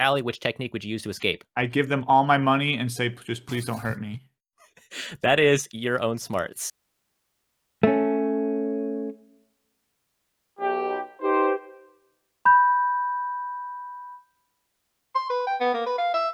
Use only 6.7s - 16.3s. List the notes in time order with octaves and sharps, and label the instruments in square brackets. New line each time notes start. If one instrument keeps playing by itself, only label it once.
[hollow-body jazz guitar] A3 C#4
[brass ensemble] B1 G4
D#4 G4 B4 C5
[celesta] B5 G6
[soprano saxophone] C6
B4
G5
B3
A#3
B4
F5
E5